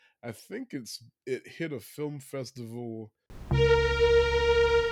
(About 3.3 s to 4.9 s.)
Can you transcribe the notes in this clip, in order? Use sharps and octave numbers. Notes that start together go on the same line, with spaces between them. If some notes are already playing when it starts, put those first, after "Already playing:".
C#2 A#4